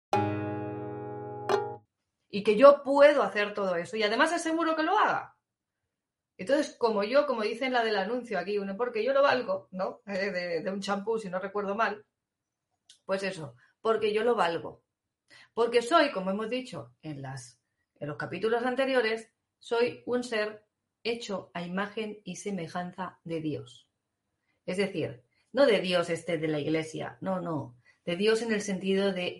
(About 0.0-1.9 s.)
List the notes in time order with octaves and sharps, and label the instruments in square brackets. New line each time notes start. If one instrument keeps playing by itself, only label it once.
[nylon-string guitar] G#2 B2 G#3 [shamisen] G3 G#5
[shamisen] G4 G#4 A#4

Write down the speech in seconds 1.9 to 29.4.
y que yo puedo hacer todo eso. Y además es seguro que lo haga. Entonces, como yo, como dice en la del anuncio aquí, uno, porque yo lo valgo, ¿no? De, de un champú, si no recuerdo mal. Pues eso, porque yo lo valgo. Porque soy, como hemos dicho en, las, en los capítulos anteriores, soy un ser hecho a imagen y semejanza de Dios. Es decir, no de Dios este de la iglesia, no, no, de Dios en el sentido de